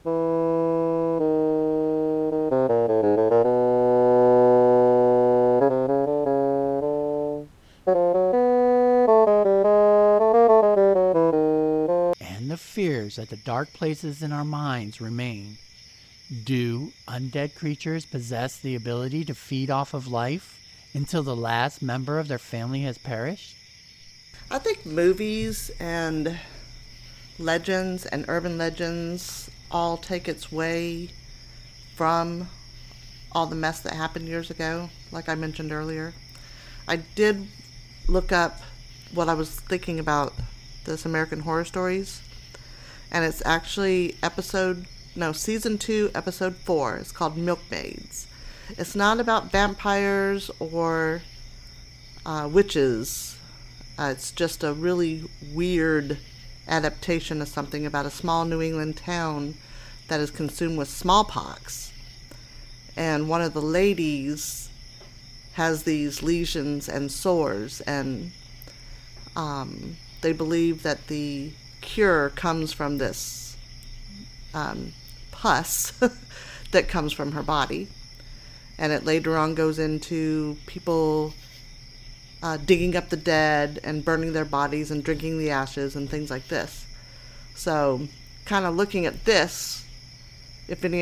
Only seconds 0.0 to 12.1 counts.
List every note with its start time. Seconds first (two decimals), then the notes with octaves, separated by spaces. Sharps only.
0.06 E3
1.20 D#3
2.32 D#3
2.51 C3
2.69 A#2
2.88 A2
3.02 G#2
3.17 A2
3.30 A#2
3.44 B2
5.61 C#3
5.69 C3
5.88 C#3
6.06 D3
6.26 C#3
6.81 D3
7.87 F#3
7.94 F3
8.14 F#3
8.33 B3
9.07 A3
9.26 G#3
9.45 G3
9.64 G#3
10.19 A3
10.33 A#3
10.48 A3
10.62 G#3
10.76 G3
10.95 F#3
11.14 E3
11.33 D#3
11.88 F3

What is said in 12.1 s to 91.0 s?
and the fears at the dark places in our minds remain. Do undead creatures possess the ability to feed off of life until the last member of their family has perished? I think movies and legends and urban legends all take its way from all the mess that happened years ago, like I mentioned earlier. I did look up what I was thinking about this American Horror Stories, and it's actually episode, no, season two, episode four. It's called Milkmaids. It's not about vampires or uh, witches. Uh, it's just a really weird adaptation of something about a small New England town that is consumed with smallpox. And one of the ladies has these lesions and sores, and um, they believe that the cure comes from this um, pus that comes from her body. And it later on goes into people uh, digging up the dead and burning their bodies and drinking the ashes and things like this. So, kind of looking at this, if any